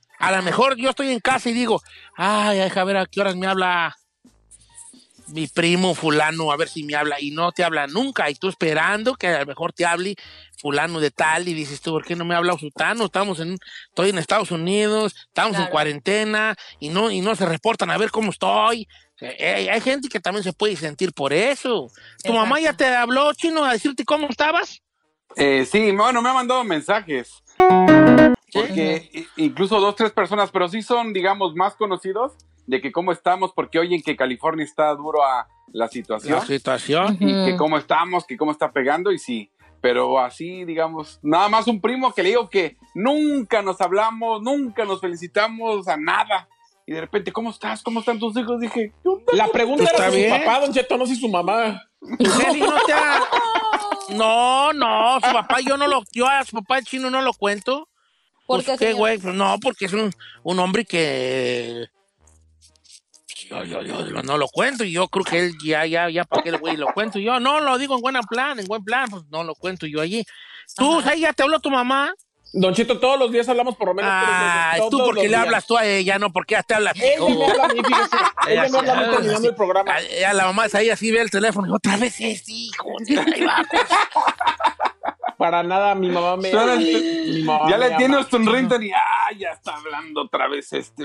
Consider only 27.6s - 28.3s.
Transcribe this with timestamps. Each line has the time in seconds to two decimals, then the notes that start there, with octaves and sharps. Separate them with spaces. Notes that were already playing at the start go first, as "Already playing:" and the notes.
Already playing: F#4
27.70 F#3
27.88 C#3 D#4
28.07 B3
28.18 D#4